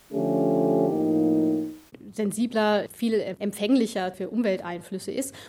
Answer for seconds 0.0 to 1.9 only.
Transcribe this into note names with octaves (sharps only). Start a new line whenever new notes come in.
D3 F3 A3 C#4 G4
A2 F3 A#3 D#4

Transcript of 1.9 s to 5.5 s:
sensibler, viel empfänglicher für Umwelteinflüsse ist.